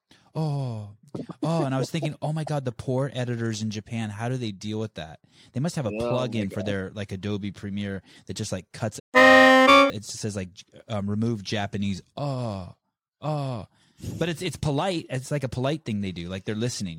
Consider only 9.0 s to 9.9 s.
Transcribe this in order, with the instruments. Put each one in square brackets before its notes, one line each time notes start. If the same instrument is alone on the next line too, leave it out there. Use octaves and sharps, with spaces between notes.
[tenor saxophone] C4 [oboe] D#5
[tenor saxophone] C#4 [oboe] D6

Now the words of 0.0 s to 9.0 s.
oh, oh. And I was thinking, oh my God, the poor editors in Japan, how do they deal with that? They must have a Oh plug-in for their like Adobe Premiere that just like cuts,